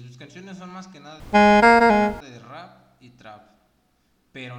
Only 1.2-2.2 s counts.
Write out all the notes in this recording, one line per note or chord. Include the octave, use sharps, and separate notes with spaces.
G#3
A#3
A#3
G#3